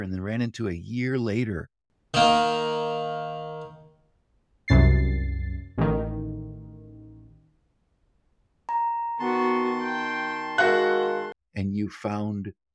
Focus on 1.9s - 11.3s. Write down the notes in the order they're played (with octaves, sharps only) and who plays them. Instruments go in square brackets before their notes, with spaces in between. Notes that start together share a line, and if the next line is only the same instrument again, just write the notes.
[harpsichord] D#3 A#3
[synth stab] C2 F#2 A6 C7
A1 D#3
[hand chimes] A#5
[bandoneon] D#3 A5 C6 [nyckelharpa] B3 F#4
[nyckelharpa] G5
[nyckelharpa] G#3 [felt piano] F#4 F#5 F#6 [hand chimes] A#4 F5